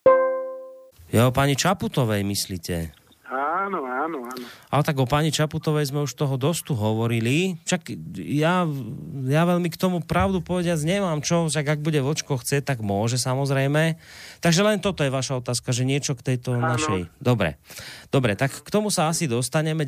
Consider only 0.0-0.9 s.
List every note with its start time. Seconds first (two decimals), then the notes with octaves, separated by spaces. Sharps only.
0.06 C5